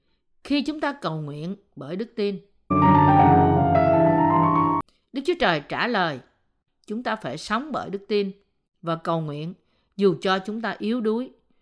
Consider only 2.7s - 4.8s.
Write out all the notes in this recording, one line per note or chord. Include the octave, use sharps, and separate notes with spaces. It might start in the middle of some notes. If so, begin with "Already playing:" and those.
Already playing: F#2 D3 F#3 D6
F#2 D3 F#3 A#5
A5
G5
F#2 C#3 E3 F#5
F#2 C#3 E3 F5
E5
G2 E3 A5
A5
A#5
G2 E3 C6
C#6
C#6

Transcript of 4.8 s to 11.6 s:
Đức Chúa Trời trả lời, chúng ta phải sống bởi đức tin và cầu nguyện dù cho chúng ta yếu đuối.